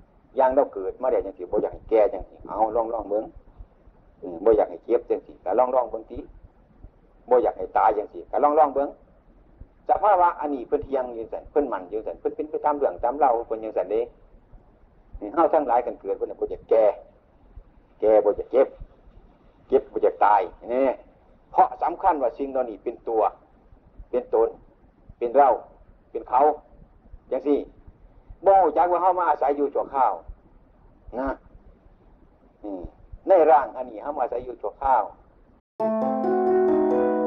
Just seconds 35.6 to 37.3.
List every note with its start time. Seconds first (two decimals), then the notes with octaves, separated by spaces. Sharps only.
35.80 A3
36.02 C4
36.24 F#4
36.47 F#4
36.68 D#4
36.90 B4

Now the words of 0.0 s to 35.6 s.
ยังเราเกิดมาได้ยังสิบ่อยากให้แก่ยังสิเอาลองลองเบิ้งบ่อยากให้เจ็บยังสิแต่ลองลองเบิ้งทีบ่อยากให้ตายยังสิแต่ลองลองเบิ้งสภาวะอันนี้เพิ่นเทียงอยู่สันเพิ่นมันอยู่สันเพิ่นเป็นไปตามเรื่องตามเล่าเพิ่นยังสันเด้เฮาทั้งหลายกันเกิดเพิ่นบ่จะแก่แก่บ่จะเจ็บเจ็บบ่จะตายนี่เพราะสำคัญว่าสิ่งเหล่านี้เป็นตัวเป็นตนเป็นเราเป็นเขาอย่างสี่บ่จักว่าเฮามาอาศัยอยู่ชั่วข้าวนะในร่างอันนี้เฮามาอาศัยอยู่ชั่วข้าว